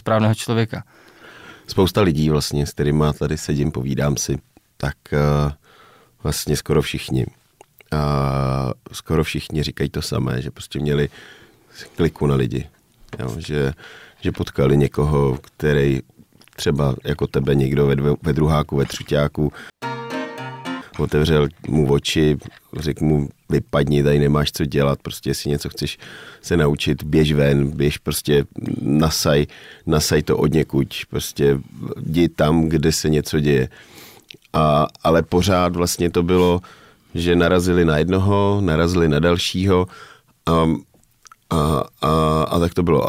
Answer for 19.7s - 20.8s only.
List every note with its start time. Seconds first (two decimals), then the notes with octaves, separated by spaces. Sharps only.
19.82 C3 A#3 A#4
20.10 F3 C4 D#4
20.38 C3
20.65 F3 C4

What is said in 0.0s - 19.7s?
správného člověka. Spousta lidí vlastně, s kterými tady sedím, povídám si, tak uh, vlastně skoro všichni a skoro všichni říkají to samé, že prostě měli kliku na lidi. Jo, že, že potkali někoho, který třeba jako tebe někdo ve, dvě, ve druháku, ve třetíku,